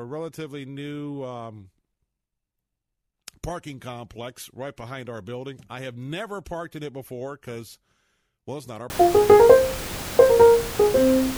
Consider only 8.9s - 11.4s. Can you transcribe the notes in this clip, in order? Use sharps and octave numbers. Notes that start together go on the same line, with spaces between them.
F4
G#4
G#4
A#4
C5
C5
A#4
A#4
G#4
C4